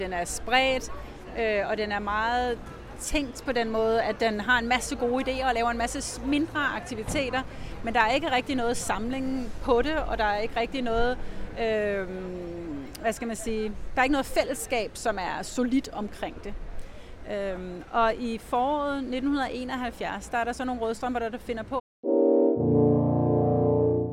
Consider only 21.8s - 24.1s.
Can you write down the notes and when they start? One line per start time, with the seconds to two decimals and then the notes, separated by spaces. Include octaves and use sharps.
22.04 B3 D4 E4 G4 A#4 C#5
22.58 F2 A#2 D3